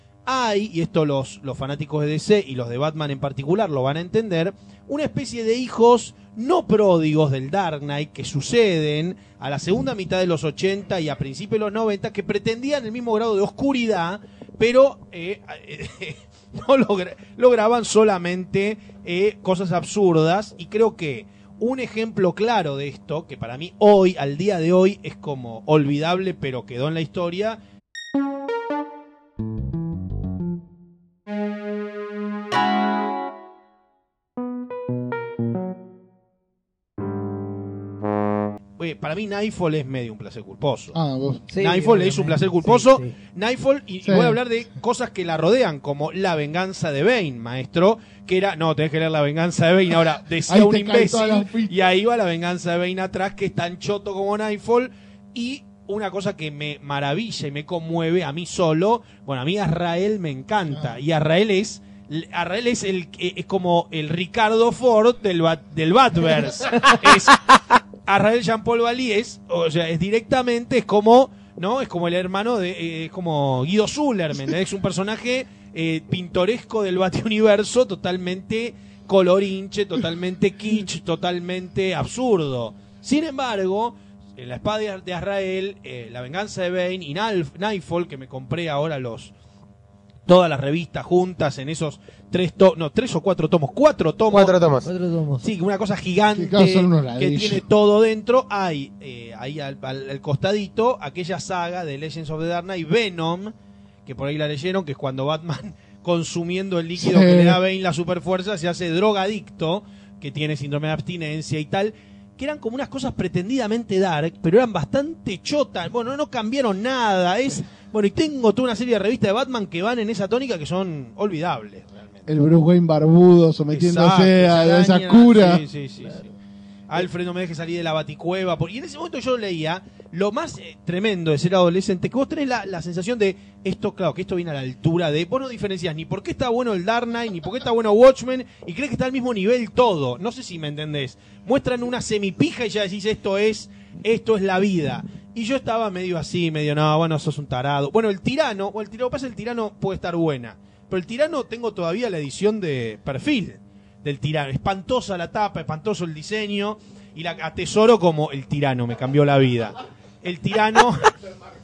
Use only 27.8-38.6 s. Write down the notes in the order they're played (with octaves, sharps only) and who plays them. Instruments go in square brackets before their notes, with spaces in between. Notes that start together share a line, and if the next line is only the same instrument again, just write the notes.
[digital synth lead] A#6
C#4
A#4
D4
[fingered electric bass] A2
C2
E3
F#2
G1
F#2
F3
[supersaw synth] G#3
[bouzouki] C#4 E4 F#4
[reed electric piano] B3
B4
B2
A#4
A#2
F#3
[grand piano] G#2 D3 G3
[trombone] G#2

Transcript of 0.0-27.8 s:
hay, y esto los, los fanáticos de DC y los de Batman en particular lo van a entender, una especie de hijos no pródigos del Dark Knight que suceden a la segunda mitad de los 80 y a principios de los 90 que pretendían el mismo grado de oscuridad, pero eh, no logra- lograban solamente eh, cosas absurdas y creo que un ejemplo claro de esto, que para mí hoy, al día de hoy, es como olvidable pero quedó en la historia,